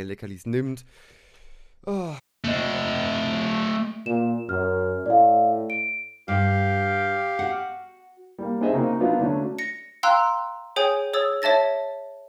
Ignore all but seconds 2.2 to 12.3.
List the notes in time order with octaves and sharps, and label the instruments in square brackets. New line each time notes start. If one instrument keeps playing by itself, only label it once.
[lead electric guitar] A3 D#5
[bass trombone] A#2 [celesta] E7
[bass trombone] F#2 [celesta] F6
[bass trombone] A2 [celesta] D5 F5
[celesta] D7
[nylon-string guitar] G2 G3 [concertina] G4 F5
[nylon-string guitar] F#4 F#5
[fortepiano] G3 A#3
C4 D4 D#4 G#4 D#5 E5
C#3 A#3 C4 D#4 F#4
F#3 B3 D4 D#4 F4
D3 F#3 A3 C#4 D4
[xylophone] A#6 C#7
F5 G5 A#5 C6 E6 F#6
G#4 C#5 G5 G#5 D#6 G6
G#4 C#5 D#6 E6 A6
C#5 E5 A5 A6 A#6